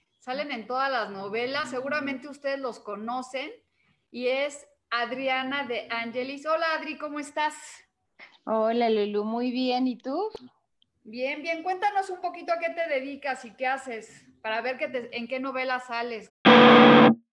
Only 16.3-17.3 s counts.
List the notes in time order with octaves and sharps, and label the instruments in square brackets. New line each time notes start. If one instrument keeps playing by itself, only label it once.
[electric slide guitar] A2 D3 A#3 B4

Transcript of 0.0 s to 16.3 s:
Salen en todas las novelas, seguramente ustedes los conocen, y es Adriana de Angelis. Hola Adri, ¿cómo estás? Hola Lulu, muy bien. ¿Y tú? Bien, bien. Cuéntanos un poquito a qué te dedicas y qué haces para ver en qué novela sales.